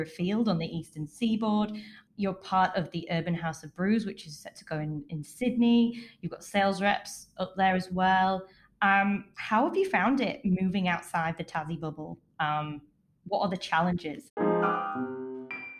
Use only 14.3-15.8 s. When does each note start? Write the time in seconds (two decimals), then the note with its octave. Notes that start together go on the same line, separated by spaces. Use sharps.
14.37 F3 G#3 D#4 G#4
14.62 G5 D6 D#6 F6 F#6
14.95 C3
15.51 D7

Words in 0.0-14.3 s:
afield on the eastern seaboard. You're part of the Urban House of Brews, which is set to go in, in Sydney. You've got sales reps up there as well. Um, how have you found it moving outside the Tassie bubble? Um, what are the challenges?